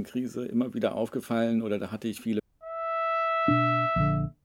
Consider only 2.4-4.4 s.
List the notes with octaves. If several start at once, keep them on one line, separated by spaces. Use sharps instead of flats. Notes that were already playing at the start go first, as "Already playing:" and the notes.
E5
B2 D4
A#1 D3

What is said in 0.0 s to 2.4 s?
Krise immer wieder aufgefallen oder da hatte ich viele